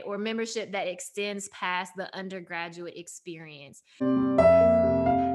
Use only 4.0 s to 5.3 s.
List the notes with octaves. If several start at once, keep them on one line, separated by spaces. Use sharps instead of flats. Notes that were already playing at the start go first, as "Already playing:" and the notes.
Already playing: C3 C4 D5
G3
F2 E5
A#3
C3
C3 F5